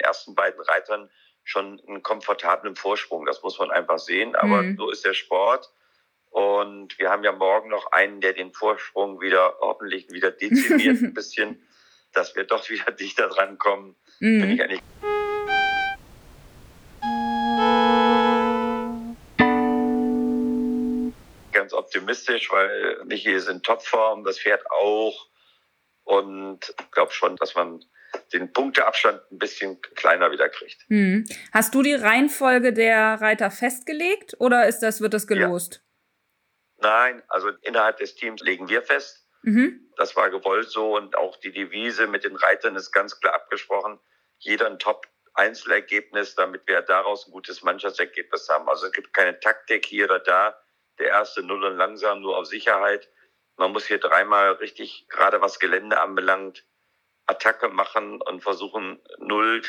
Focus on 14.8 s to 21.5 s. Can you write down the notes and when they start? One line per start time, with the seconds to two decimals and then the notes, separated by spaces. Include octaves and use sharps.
15.04 G#4
15.49 G5
17.03 A#3 G#5
17.58 A4 B4
19.40 B3 D4 A4 D5 F#5 B5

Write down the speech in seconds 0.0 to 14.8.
ersten beiden Reitern schon einen komfortablen Vorsprung. Das muss man einfach sehen. Aber mhm. so ist der Sport. Und wir haben ja morgen noch einen, der den Vorsprung wieder hoffentlich wieder dezimiert ein bisschen, dass wir doch wieder dichter dran kommen. Mhm. Bin ich eigentlich